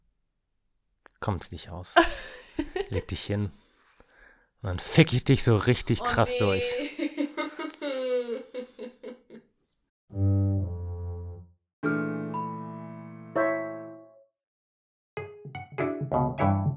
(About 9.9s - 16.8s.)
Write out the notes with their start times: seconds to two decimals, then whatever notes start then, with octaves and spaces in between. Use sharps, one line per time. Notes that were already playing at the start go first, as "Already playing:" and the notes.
10.11 G2
10.61 F2
11.83 A#2 E3 A3 D4 G#4 F6
12.34 B5
13.36 E4 C5 C#5 E5 G6
15.17 G#4
15.55 F#5
15.78 D4 E4 F#4 G#4
16.12 C#2 B2
16.38 G2 E3 E4 C#5 E5 G#5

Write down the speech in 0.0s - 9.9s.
Kommt nicht aus. Leg dich hin. Und dann fick ich dich so richtig Oh krass durch.